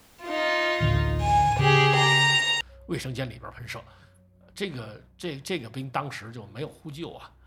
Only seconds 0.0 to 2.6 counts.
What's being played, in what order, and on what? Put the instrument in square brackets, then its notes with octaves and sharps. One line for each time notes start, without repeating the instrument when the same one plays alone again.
[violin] D#4 F4
[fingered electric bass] A1 D2 D3
[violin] G#5
[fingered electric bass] C#3 [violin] G4 G#4
[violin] A#5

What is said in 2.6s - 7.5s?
卫生间里边喷射。这个这这个兵当时就没有呼救啊，